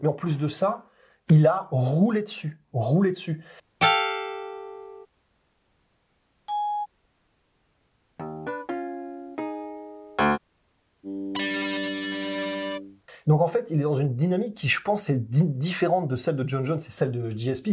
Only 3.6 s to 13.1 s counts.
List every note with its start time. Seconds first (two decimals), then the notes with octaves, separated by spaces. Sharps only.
3.81 G4 A4 F5
6.48 G#5
8.19 D#2
8.47 D4 B4
8.69 C#4 F4
9.38 D#4 G#4
10.19 D2
11.05 G2
11.36 D5 B5